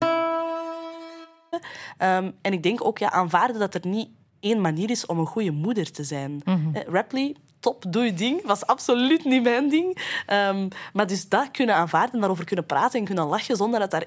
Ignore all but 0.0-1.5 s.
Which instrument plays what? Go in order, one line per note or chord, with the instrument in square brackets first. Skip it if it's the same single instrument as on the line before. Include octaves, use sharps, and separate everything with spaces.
[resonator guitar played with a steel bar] E4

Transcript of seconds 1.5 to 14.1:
Um, en ik denk ook ja, aanvaarden dat er niet één manier is om een goede moeder te zijn. Mm -hmm. Rapley, top, doe je ding. Was absoluut niet mijn ding. Um, maar dus dat kunnen aanvaarden, daarover kunnen praten en kunnen lachen zonder dat daar